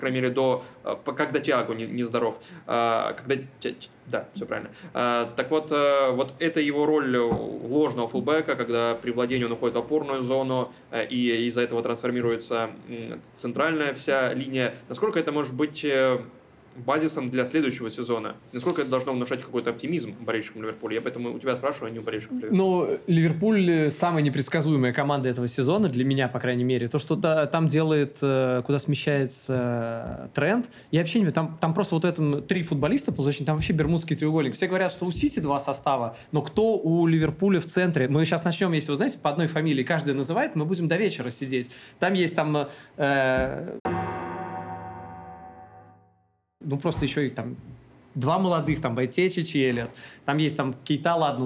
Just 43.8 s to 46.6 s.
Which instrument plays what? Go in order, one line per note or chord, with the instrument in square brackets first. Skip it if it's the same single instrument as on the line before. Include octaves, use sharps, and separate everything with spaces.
[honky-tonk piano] G#1 E2 F3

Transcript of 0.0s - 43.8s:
крайней мере, до, э, когда Тиаго не, здоров, А, когда, да, все правильно. А, Так вот, вот это его роль ложного фулбэка, когда при владении он уходит в опорную зону, и из-за этого трансформируется центральная вся линия. Насколько это может быть базисом для следующего сезона. Насколько это должно внушать какой-то оптимизм болельщикам Ливерпуля? Я поэтому у тебя спрашиваю, а не у болельщиков Ливерпуля. Ну, Ливерпуль э, самая непредсказуемая команда этого сезона, для меня, по крайней мере. То, что та- там делает, э, куда смещается э, тренд, я вообще не там, там просто вот этом три футболиста полузащитника, там вообще бермудский треугольник. Все говорят, что у Сити два состава, но кто у Ливерпуля в центре? Мы сейчас начнем, если вы знаете, по одной фамилии каждый называет, мы будем до вечера сидеть. Там есть там, э,